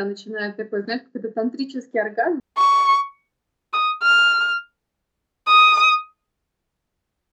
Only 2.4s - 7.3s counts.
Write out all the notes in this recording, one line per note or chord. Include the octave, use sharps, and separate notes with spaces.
C#6
D#6
F6
D#6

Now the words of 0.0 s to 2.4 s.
начинают такой, знаешь, какой-то тантрический оргазм,